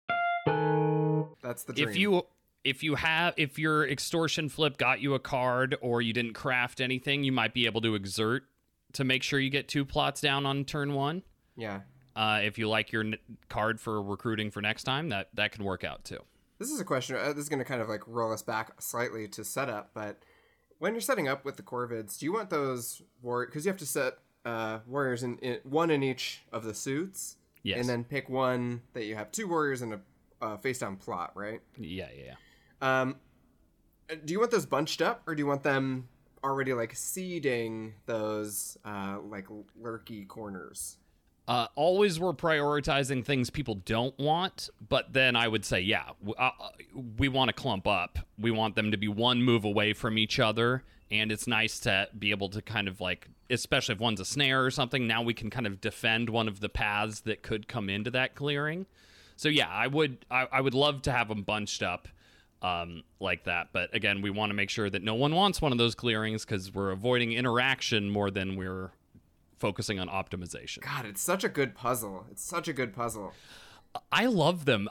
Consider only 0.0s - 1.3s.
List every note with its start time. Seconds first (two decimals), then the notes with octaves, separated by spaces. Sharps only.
0.10 F5
0.47 D#3 A4 B4 G#5 F#6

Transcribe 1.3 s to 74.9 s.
That's the dream. If you if you have if your extortion flip got you a card or you didn't craft anything, you might be able to exert to make sure you get two plots down on turn 1. yeah, Uh, if you like your n- card for recruiting for next time, that that can work out too. This is a question. Uh, this is going to kind of like roll us back slightly to setup, but when you're setting up with the Corvids, do you want those war? Because you have to set uh, warriors in, in one in each of the suits, Yes. and then pick one that you have two warriors in a uh, face down plot, right? Yeah, yeah. yeah. Um, uh, do you want those bunched up, or do you want them already like seeding those uh, like lurky corners? Uh, always we're prioritizing things people don't want, but then I would say, yeah, w- uh, uh, we want to clump up. We want them to be one move away from each other, and it's nice to be able to kind of like, especially if one's a snare or something. Now we can kind of defend one of the paths that could come into that clearing. So yeah, I would, I, I would love to have them bunched up um, like that. But again, we want to make sure that no one wants one of those clearings because we're avoiding interaction more than we're focusing on optimization. God, it's such a good puzzle. It's such a good puzzle. I love them.